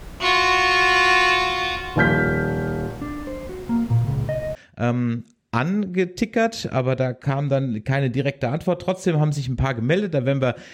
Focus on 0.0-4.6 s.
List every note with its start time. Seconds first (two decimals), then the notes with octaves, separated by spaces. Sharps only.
0.21 F4 F#4
1.96 D#1 F3 F6 G6 B6
3.01 D4
3.27 C5
3.49 F#4
3.69 A#3
3.90 A#2
4.07 C#2
4.29 D#5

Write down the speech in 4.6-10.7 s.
ähm, angetickert, aber da kam dann keine direkte Antwort. Trotzdem haben sich ein paar gemeldet, da werden wir